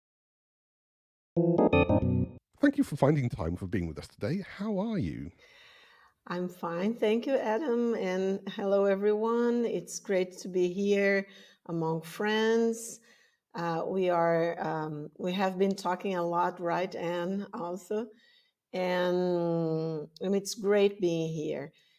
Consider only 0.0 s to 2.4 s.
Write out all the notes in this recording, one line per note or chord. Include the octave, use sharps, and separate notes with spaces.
E3 F3
F#3 A3 B3 D4 D#4 G#4
F2 D3 C4 A4 D5 D#6
F#2 A2 C4 D4 D#4
F#2 B2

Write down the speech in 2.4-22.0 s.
thank you for finding time for being with us today. How are you? I'm fine. Thank you, Adam. And hello, everyone. It's great to be here among friends. Uh, we are, um, we have been talking a lot, right, Anne, also. And, and it's great being here.